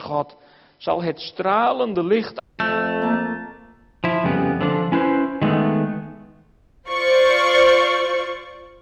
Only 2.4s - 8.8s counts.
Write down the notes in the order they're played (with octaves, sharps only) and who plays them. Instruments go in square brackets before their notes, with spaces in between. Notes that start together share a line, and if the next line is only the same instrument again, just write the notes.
[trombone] F2 [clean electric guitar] A3
[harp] A#3 A5
[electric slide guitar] F3 E4
F2 C#3 G3 B3
D3 F3 D4
C#4 E4 B4 C5
D#3 G#3 A3 B3
[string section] F4 C5 D5 C#6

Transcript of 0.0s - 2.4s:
God zal het stralende licht